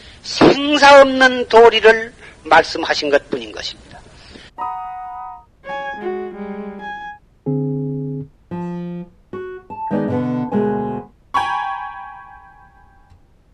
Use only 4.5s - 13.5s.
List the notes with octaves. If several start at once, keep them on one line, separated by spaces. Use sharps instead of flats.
F#5 A#5 B5 D#6
C#5 G#5
G#3 F#4
G3 G#3
G#5
D3 C4 G#4
F3
F#4
A5
D#3 G#3 B3 D#4 D5
B2 D3 B3
D2 B2 G#3 A#4 C5 G#5
G5 G#5 A#5 B5 C#6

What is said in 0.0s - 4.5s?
생사 없는 도리를 말씀하신 것 뿐인 것입니다.